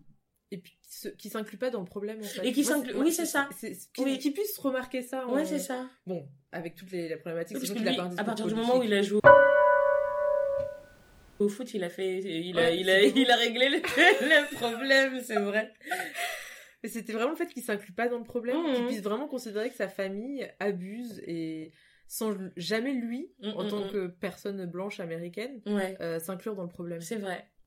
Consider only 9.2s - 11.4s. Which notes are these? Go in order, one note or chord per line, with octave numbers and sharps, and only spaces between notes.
C#5 D5 B5 F#6